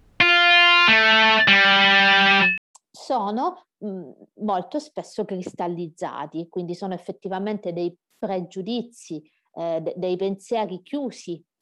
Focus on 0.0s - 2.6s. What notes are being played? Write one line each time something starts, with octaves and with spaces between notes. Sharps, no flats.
F4
A3
G3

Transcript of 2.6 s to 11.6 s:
sono mh, molto spesso cristallizzati, quindi sono effettivamente dei pregiudizi, eh, de- dei pensieri chiusi